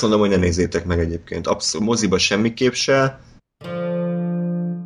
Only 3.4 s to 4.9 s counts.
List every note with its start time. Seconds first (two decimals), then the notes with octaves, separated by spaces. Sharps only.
3.61 D3 F3